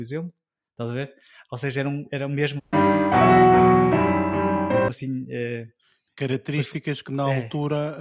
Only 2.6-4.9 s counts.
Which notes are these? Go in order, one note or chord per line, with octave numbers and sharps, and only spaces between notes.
G2 D#3 G3
E2 B2 F#3 F#5
E5
F#4 F#5
E2 B2 F#3
F#2 D#3 G3 E4 E5
F#2 D#3 G3
A2 G3 C4 C5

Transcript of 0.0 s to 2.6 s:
exemplo, estás a ver? Ou seja, eram, eram mesmo